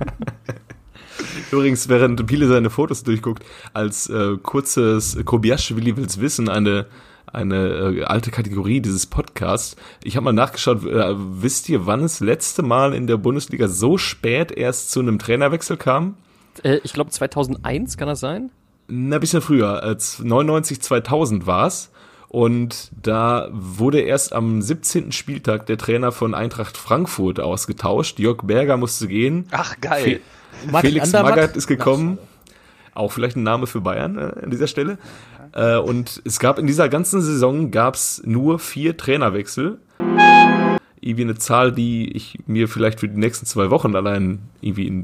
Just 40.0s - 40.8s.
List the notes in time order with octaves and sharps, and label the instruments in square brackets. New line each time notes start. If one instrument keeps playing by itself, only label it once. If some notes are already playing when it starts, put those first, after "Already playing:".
Already playing: [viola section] F3 G#3 B3 E4 G4
[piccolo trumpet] G#5